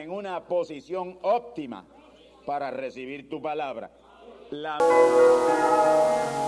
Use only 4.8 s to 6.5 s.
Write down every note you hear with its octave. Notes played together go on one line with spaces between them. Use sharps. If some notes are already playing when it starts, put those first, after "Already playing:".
Already playing: E3 C#4 C#5
B2 B4
B3
A#4
B3
D#3 G#4
A#4
D#3 G#4
D#3
A#3
C#3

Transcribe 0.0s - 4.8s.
en una posición óptima para recibir tu palabra. La